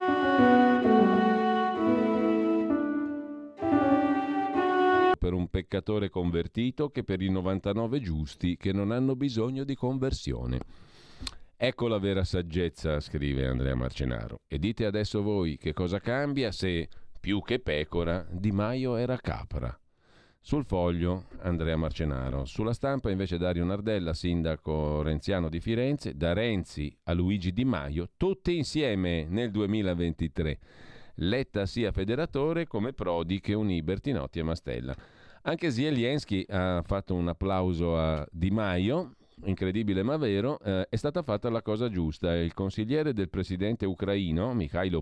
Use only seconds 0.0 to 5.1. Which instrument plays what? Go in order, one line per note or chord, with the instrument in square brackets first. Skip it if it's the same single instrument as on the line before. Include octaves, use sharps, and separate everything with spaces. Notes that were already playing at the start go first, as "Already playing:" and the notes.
Already playing: [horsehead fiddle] F#4
[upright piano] D4
C#4
B3
[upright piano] A3 [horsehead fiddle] F#4
[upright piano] G3
A3
[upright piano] A3 [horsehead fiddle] E4
[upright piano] B3
A3
B3
A3
D4
[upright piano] E4 [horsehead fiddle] G4
[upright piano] D4
C#4
D4
[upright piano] D4 [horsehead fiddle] F#4
[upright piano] E4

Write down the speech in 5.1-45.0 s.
per un peccatore convertito che per i 99 giusti che non hanno bisogno di conversione. Ecco la vera saggezza, scrive Andrea Marcenaro. E dite adesso voi che cosa cambia se, più che pecora, Di Maio era capra. Sul foglio Andrea Marcenaro, sulla stampa invece Dario Nardella, sindaco renziano di Firenze, da Renzi a Luigi Di Maio, tutti insieme nel 2023. Letta sia federatore come Prodi che unì Bertinotti e Mastella. Anche Zelensky ha fatto un applauso a Di Maio, incredibile ma vero, eh, è stata fatta la cosa giusta. Il consigliere del presidente ucraino, Mikhailo